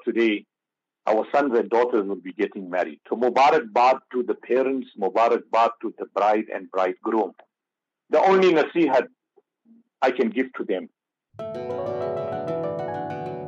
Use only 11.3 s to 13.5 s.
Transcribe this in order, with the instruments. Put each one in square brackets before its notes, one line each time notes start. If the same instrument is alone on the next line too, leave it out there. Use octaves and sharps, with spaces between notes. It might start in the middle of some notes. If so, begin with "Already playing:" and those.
[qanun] A3 [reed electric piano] E5
[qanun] B2
[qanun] C#4 [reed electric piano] B4
[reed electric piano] C#5
[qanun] B2 [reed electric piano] D5
[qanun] G#3 [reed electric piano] E5
[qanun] B2 [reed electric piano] E5
[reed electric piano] E5
[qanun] D4 [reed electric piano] F#5
[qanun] E3 [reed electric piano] E5
[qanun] A3 [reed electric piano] D5
[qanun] F#4 [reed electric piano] F#5
[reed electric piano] G#5
[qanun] D4 [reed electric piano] F#5
[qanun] B2 [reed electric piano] F#5
[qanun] F#3